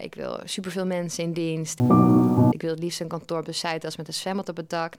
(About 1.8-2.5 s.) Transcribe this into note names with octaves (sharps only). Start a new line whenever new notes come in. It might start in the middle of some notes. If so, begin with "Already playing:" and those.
Already playing: B2
F#3 D6
B2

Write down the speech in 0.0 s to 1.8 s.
Ik wil superveel mensen in dienst.